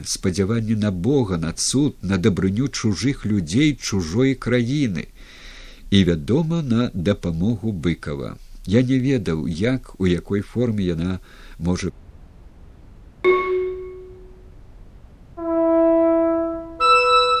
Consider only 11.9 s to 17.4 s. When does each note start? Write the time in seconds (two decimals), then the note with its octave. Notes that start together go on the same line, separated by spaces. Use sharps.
13.24 F#4
15.39 E4
16.80 B4 E6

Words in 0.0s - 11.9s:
спадзяванне на Бога, на цуд, на дабрыню чужых людзей чужой краіны і, вядома, на дапамогу быкава. Я не ведаў, як у якой форме яна можа